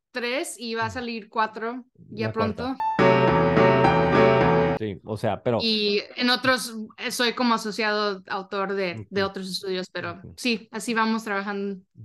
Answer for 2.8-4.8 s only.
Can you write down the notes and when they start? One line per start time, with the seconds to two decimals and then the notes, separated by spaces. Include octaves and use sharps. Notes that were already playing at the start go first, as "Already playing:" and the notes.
Already playing: A5
2.99 C3 F#3 A3
3.28 E2
3.56 C3 F#3 A3
3.84 E2 G5
4.12 C3 F#3 A3
4.41 E2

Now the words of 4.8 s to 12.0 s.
sí, o sea, pero... Y en otros eh, soy como asociado autor de, de otros estudios, pero sí, así vamos trabajando